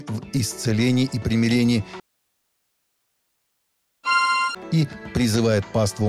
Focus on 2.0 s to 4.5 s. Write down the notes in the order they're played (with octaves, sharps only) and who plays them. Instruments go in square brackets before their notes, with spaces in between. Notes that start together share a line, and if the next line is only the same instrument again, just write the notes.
[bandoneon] C6 [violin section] F6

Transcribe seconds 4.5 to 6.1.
и призывает паству